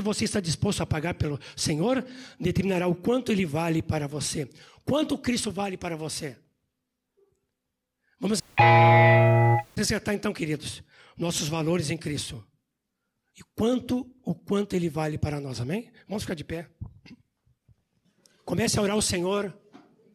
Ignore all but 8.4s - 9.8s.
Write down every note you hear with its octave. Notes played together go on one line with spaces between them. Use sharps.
A#2 E5 G#5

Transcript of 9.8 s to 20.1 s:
resgatar então, queridos, nossos valores em Cristo. E quanto, o quanto ele vale para nós, amém? Vamos ficar de pé. Comece a orar ao Senhor